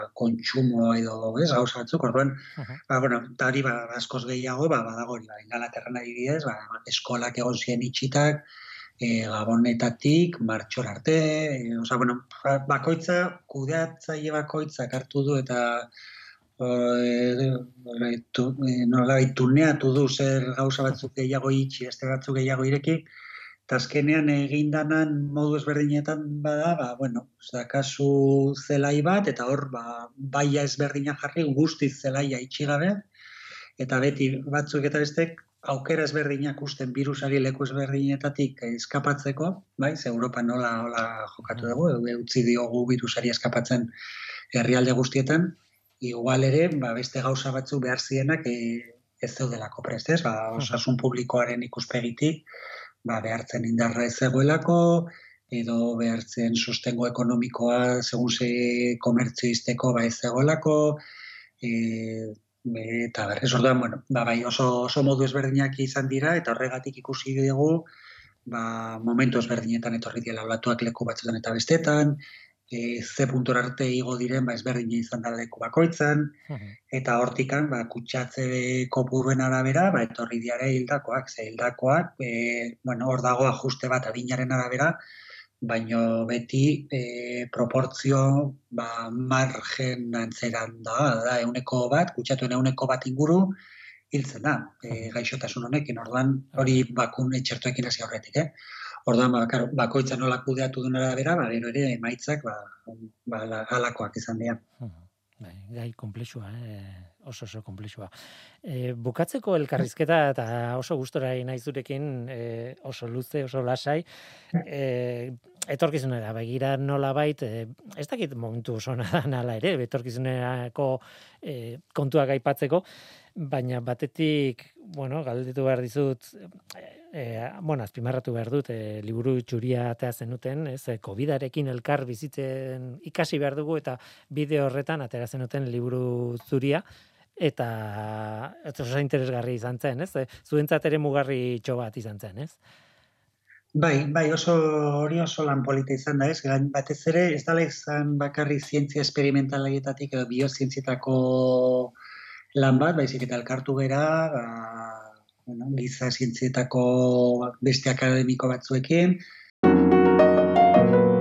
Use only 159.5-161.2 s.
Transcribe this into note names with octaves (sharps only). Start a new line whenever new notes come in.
F2 D#3 F#3 A#3 C#4 F#4
F#4
A#4
D#5
D#5
F5
A#2 F#3 B3 D#5
B4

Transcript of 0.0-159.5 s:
kontsumo edo ez, gauza batzuk, orduan, uh -huh. ba, bueno, tari ba, askoz gehiago, ba, badago hori, ba, ingalaterran adibidez, ba, eskolak egon ziren itxitak, e, gabonetatik, martxor arte, e, oza, bueno, ba, bakoitza, kudeatzaile bakoitza hartu du eta e, nolabait tuneatu du zer gauza batzuk gehiago itxi, este batzuk gehiago ireki, eta azkenean egindanan modu ezberdinetan bada, ba, bueno, da kasu zelai bat, eta hor, ba, baia ezberdina jarri, guztiz zelaia itxigabe, eta beti batzuk eta bestek, aukera ezberdinak usten virusari leku ezberdinetatik eskapatzeko, bai, ze Europa nola, nola jokatu dugu, utzi diogu virusari eskapatzen herrialde guztietan, igual ere, ba, beste gauza batzu behar zienak e, ez zeudelako prestez, ba, osasun publikoaren ikuspegitik, ba, behartzen indarra ez zegoelako, edo behartzen sustengo ekonomikoa segun ze komertzio izteko ba ez zegoelako, e, eta berrez orduan, bueno, ba, bai oso, oso modu ezberdinak izan dira, eta horregatik ikusi dugu, ba, momentu ezberdinetan etorri dira olatuak leku batzutan eta bestetan, e, ze puntor arte igo diren ba ezberdin izan da leku bakoitzan eta hortikan ba kutsatze kopuruen arabera ba etorri diare hildakoak ze hildakoak e, bueno hor dago ajuste bat adinaren arabera baino beti e, proportzio ba margen antzeran da da euneko bat kutsatuen euneko bat inguru hiltzen da e, gaixotasun honekin. Orduan hori bakun etxertuekin hasi horretik eh Orduan, ba, bakoitza nola kudeatu duen arabera, ba, gero ere, emaitzak, ba, ba, alakoak izan dira. Bai, gai komplexua, eh? oso oso komplexua. E, bukatzeko elkarrizketa eta oso gustora nahi zurekin, e, oso luze, oso lasai, e, etorkizunera, begira nola bait, e, ez dakit momentu oso nala ere, etorkizunerako e, kontuak aipatzeko, baina batetik, bueno, galdetu behar dizut, e, bueno, azpimarratu behar dut, e, liburu txuria atea zenuten, ez, e, COVID-arekin elkar bizitzen ikasi behar dugu, eta bideo horretan atera zenuten liburu zuria, eta ez oso interesgarri izan zen, ez? Zuentzat ere mugarri txobat izan zen, ez? Bai, bai, oso hori oso lan polita izan da, ez? batez ere, ez dala izan bakarri zientzia esperimentalaietatik edo biozientzietako lan bat, baizik eta elkartu gera, ba, bueno, giza zientzietako beste akademiko batzuekin,